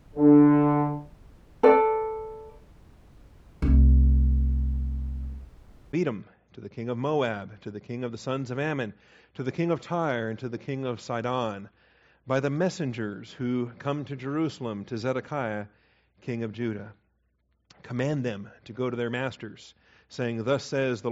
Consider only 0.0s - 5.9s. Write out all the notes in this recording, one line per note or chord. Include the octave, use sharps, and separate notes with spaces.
D3
A4 B4 D5
C2 A3